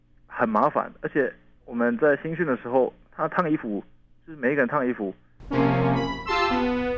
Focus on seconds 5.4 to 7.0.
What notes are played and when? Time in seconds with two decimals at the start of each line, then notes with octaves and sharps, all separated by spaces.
5.50 C3 F3 A#3 C#4
5.94 B5
6.26 F4 G4 A5 C6 E6
6.50 B3